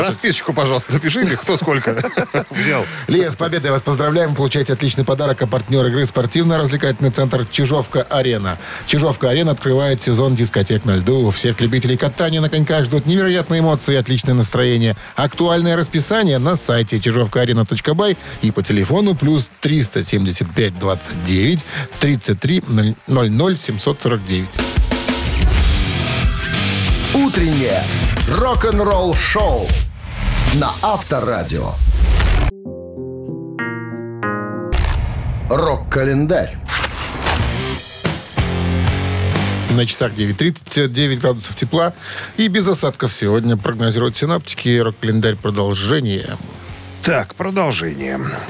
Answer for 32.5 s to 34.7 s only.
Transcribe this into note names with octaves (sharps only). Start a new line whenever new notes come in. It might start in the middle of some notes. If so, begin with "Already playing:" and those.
Already playing: G3
F2
C3
E3
A#2 A#3
A#2
G#2 G#3
F3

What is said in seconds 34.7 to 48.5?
Рок-календарь. На часах 9.30, 9 градусов тепла и без осадков сегодня прогнозируют синаптики. Рок-календарь продолжение. Так, продолжение.